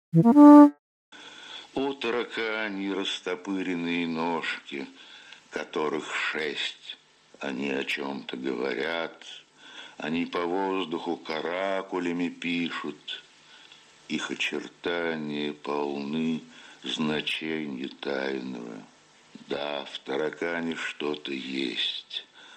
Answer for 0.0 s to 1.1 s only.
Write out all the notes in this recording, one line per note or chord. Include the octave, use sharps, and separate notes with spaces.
E3
A#3
D4